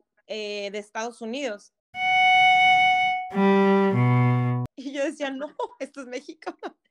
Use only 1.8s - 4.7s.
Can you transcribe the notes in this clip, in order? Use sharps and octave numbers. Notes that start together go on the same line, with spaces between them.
F#5
G3
B2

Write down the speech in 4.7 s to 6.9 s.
Y yo decía, no, esto es México.